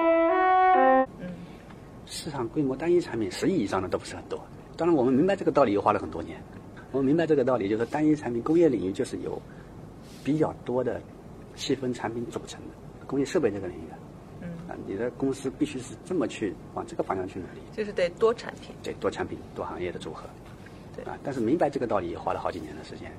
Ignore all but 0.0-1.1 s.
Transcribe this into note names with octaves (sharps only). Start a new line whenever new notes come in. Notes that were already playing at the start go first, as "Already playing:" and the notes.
Already playing: E4
F#4
C4